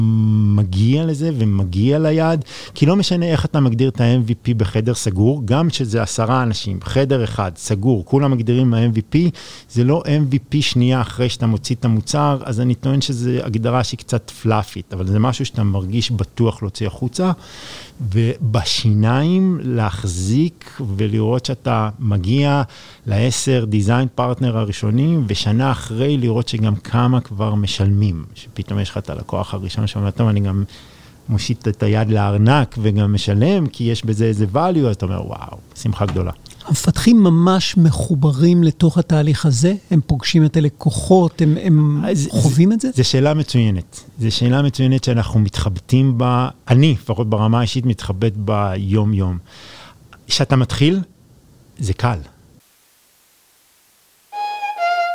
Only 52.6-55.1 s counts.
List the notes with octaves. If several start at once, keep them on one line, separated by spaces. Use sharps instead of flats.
G#5
F5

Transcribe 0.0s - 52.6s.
מגיע לזה ומגיע ליעד, כי לא משנה איך אתה מגדיר את ה-MVP בחדר סגור, גם שזה עשרה אנשים, חדר אחד, סגור, כולם מגדירים ה-MVP, זה לא MVP שנייה אחרי שאתה מוציא את המוצר, אז אני טוען שזו הגדרה שהיא קצת פלאפית, אבל זה משהו שאתה מרגיש בטוח להוציא החוצה. ובשיניים להחזיק ולראות שאתה מגיע לעשר דיזיין פרטנר הראשונים, ושנה אחרי לראות שגם כמה כבר משלמים, שפתאום יש לך את הלקוח הראשון שאומר, טוב, אני גם מושיט את היד לארנק וגם משלם, כי יש בזה איזה value, אז אתה אומר, וואו, שמחה גדולה. המפתחים ממש מחוברים לתוך התהליך הזה? הם פוגשים את הלקוחות? הם, הם זה, חווים זה, את זה? זו שאלה מצוינת. זו שאלה מצוינת שאנחנו מתחבטים בה, אני, לפחות ברמה האישית, מתחבט בה יום-יום. כשאתה מתחיל, זה קל.